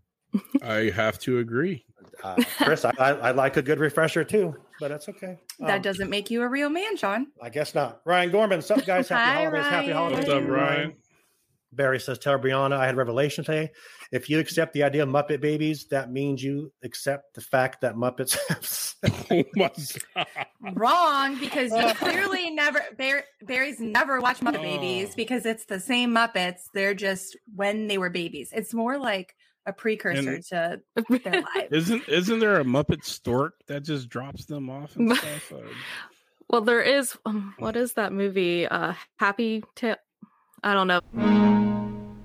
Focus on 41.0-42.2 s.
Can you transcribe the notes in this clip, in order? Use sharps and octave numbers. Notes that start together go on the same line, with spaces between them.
A#2 G#3 D#4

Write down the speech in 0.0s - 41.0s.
I have to agree. Uh, Chris, I, I, I like a good refresher too, but that's okay. That Um, doesn't make you a real man, Sean. I guess not. Ryan Gorman, what's up, guys? Happy Hi, holidays. Happy Ryan. holidays. What's up, Ryan? Barry says, Tell Breanna I had a revelation today. If you accept the idea of Muppet babies, that means you accept the fact that Muppets have. Oh my god. Wrong, because you clearly never Bar- Barry's never watched Muppet Oh. Babies because it's the same Muppets. They're just when they were babies. It's more like a precursor And- to their lives. Isn't isn't there a Muppet stork that just drops them off and stuff? Uh, Well, there is. Um, what is that movie? Uh, Happy Tail. I don't know.